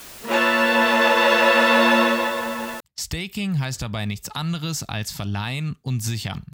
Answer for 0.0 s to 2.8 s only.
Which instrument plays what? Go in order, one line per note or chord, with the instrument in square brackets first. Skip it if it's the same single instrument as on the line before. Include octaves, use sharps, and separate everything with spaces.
[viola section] A#3 F4 B4 C#5 E5 A5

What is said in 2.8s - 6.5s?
Staking heißt dabei nichts anderes als verleihen und sichern.